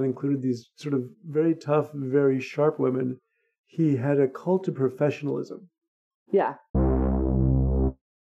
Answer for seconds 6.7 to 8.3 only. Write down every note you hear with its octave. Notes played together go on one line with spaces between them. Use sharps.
C2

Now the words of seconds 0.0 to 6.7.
included these sort of very tough, very sharp women. He had a cult of professionalism. Yeah,